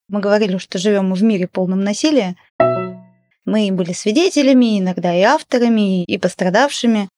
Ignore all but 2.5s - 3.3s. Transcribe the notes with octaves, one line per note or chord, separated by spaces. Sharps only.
B2 E5
F#3